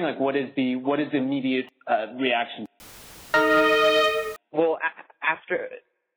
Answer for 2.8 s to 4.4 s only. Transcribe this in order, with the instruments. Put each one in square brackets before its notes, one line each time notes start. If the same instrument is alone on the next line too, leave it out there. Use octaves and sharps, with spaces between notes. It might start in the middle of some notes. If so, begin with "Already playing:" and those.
[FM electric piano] D#4 F6 A#6 [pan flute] A4 [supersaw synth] D#5